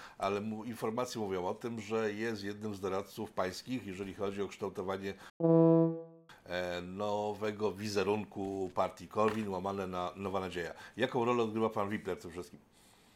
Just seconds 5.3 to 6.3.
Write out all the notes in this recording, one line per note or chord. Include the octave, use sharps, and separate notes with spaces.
E3